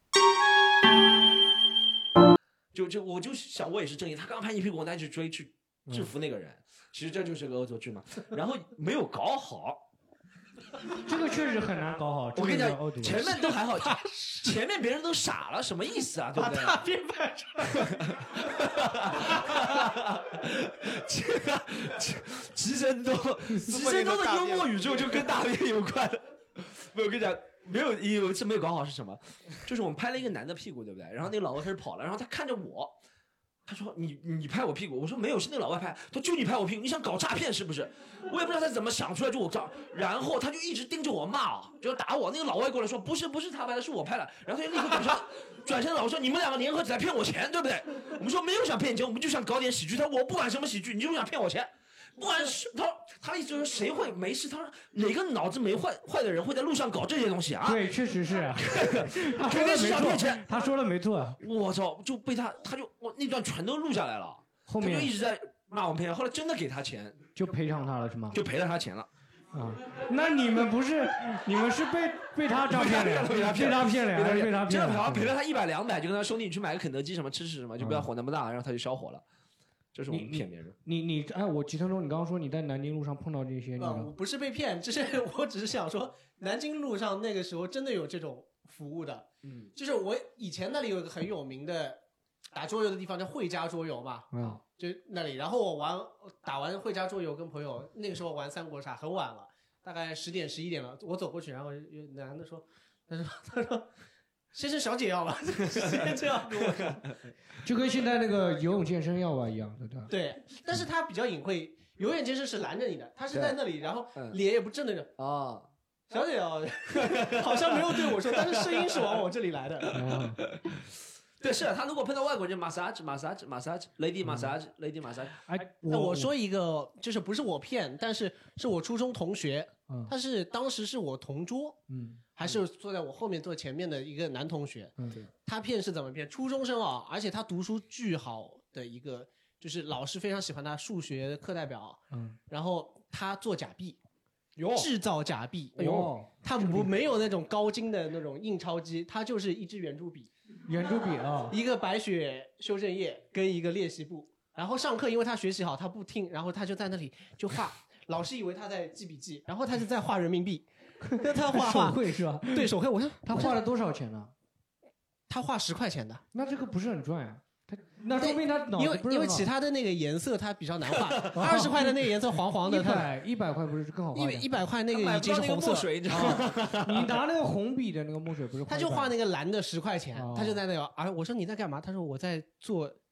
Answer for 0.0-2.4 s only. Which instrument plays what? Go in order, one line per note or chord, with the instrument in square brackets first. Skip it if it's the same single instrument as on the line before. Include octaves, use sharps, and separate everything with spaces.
[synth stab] G4 A#5 C#6
[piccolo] G#5
[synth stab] A3 G4 [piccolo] G7
[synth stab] A#2 F3 [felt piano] D4 F4 [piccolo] E6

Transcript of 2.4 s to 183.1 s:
就就我就想我也是正义，他刚拍你屁股，我跟他一起追去制服那个人。其实这就是个恶作剧嘛。然后没有搞好，这个确实很难搞好。我跟你讲前面都还好，前面别人都傻了，什么意思啊？对不对？大便拍出这个吉神东，吉神东的幽默宇宙就跟大便有关。没有，我跟你讲，没有有一次没有搞好是什么？就是我们拍了一个男的屁股，对不对？然后那个老外开始跑了，然后他看着我，他说你你拍我屁股，我说没有，是那个老外拍。他说就你拍我屁股，你想搞诈骗是不是？我也不知道他怎么想出来就我诈，然后他就一直盯着我骂啊，就打我。那个老外过来说不是不是他拍的，是我拍的。然后他就立刻转身转身老说你们两个联合起来骗我钱，对不对？我们说没有想骗钱，我们就想搞点喜剧。他说我不管什么喜剧，你就是想骗我钱。不管是他，他的意思就是谁会没事？他说哪个脑子没坏坏的人会在路上搞这些东西啊？对，确实是，他肯定是想骗钱。，他说的没错。我操，就被他，他就我那段全都录下来了，后面就一直在骂我们骗，后来真的给他钱，就赔偿他了是吗？就赔了他钱了。啊，那你们不是你们是被被他诈骗了呀？被他骗被他骗真的了？赔赔了他一百两百，就跟他兄弟你去买个肯德基什么吃吃什么，就不要火那么大，然后他就消火了。这是我们骗别人。你你哎，我吉成中，你刚刚说你在南京路上碰到这些，你啊，呢我不是被骗，就是我只是想说，南京路上那个时候真的有这种服务的。嗯，就是我以前那里有一个很有名的打桌游的地方叫惠家桌游嘛，嗯，就那里。然后我玩打完惠家桌游，跟朋友那个时候玩三国杀很晚了，大概十点十一点了，我走过去，然后有男的说，他说他说先生小姐要吧， 直接这样跟我看。就跟现在那个游泳健身要吧一样，对吧？对，但是他比较隐晦，游泳健身是拦着你的，他是在那里，然后嗯。脸也不正着啊，小姐哦，好像没有对我说，但是声音是往我这里来的。哦 对，是啊，他如果碰到外国人就 massage massage massage lady massage lady massage，哎，那我说一个，就是不是我骗，但是是我初中同学，嗯他是当时是我同桌，嗯还是坐在我后面坐前面的一个男同学，嗯 他骗是怎么骗？初中生啊，而且他读书巨好的一个，就是老师非常喜欢他，数学课代表，嗯，然后他做假币，哟制造假币，哎呦，他不没有那种高精的那种印钞机，他就是一支圆珠笔，圆珠笔啊， 一个白雪修正液跟一个练习簿。然后上课，因为他学习好，他不听，然后他就在那里就画。老师以为他在记笔记，然后他就在画人民币。那 他画画手绘是吧？对手绘，我说他画了多少钱呢？他画十块钱的，那这个不是很赚呀。他那说明他脑子因为因为其他的那个颜色它比较难画，二十块的那个颜色黄黄的，一百一百块不是更好画点？一一百块那个墨水，你知道吗？你拿那个红笔的那个墨水不是？他就画那个蓝的十块钱哦，他就在那个，啊，我说你在干嘛？他说我在做